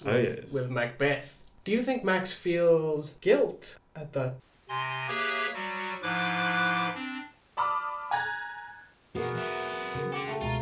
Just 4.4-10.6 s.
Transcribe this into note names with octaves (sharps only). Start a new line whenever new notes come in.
C3 G#5 C6 A#6
A#3 G4 G#4 B4 C#5 E5
F#3 G3 F#4
G#2 F3 E4 B4 D6 F#6
C4 D4
D5 A5 B5 D6 D#6 F6
G#5 A#5 F#6 G#6 A6
B1 A#3 B3 F#4 G#4 A#4
F#3 E5
C#3 F#4 A#4
A4 F#5 G5 D6
A3 G5 A5
C#2 B2 F4 A#5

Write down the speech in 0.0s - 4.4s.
with, Oh, yes. with Macbeth. Do you think Max feels guilt at that